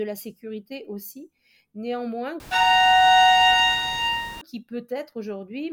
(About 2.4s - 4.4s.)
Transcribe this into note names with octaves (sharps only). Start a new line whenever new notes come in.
F#5 A#5